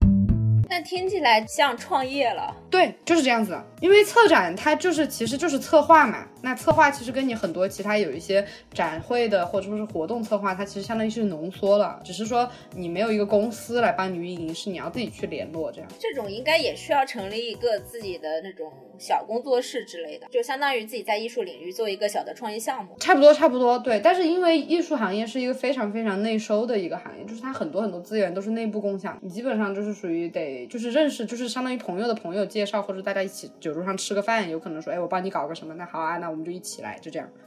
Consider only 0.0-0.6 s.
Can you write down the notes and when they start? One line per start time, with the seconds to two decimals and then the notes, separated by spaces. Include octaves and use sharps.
0.02 G2
0.29 A2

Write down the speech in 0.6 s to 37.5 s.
那听起来像创业了。对，就是这样子。因为策展它就是其实就是策划嘛。那策划其实跟你很多其他有一些展会的或者说是活动策划，它其实相当于是浓缩了，只是说你没有一个公司来帮你运营，是你要自己去联络这样。这种应该也需要成立一个自己的那种小工作室之类的，就相当于自己在艺术领域做一个小的创业项目。差不多，差不多，对。但是因为艺术行业是一个非常非常内收的一个行业，就是它很多很多资源都是内部共享，你基本上就是属于得就是认识，就是相当于朋友的朋友介绍，或者大家一起酒桌上吃个饭，有可能说，哎，我帮你搞个什么，那好啊，那我们就一起来，就这样。